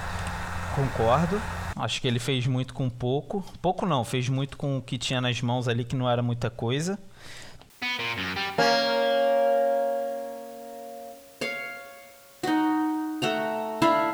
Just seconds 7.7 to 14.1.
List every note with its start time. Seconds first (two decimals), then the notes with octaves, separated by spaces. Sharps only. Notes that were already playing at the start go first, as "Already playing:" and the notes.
7.82 B3
7.99 A#2
8.18 F#2
8.36 G3
8.58 A#3 C#4
11.41 C#5 F5
12.43 D#4 F#4
13.22 A3 F#4 A#5
13.82 D4 E4 E5 F5